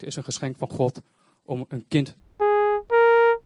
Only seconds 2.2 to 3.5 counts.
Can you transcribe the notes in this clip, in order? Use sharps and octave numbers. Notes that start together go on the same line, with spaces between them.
G#4
A#4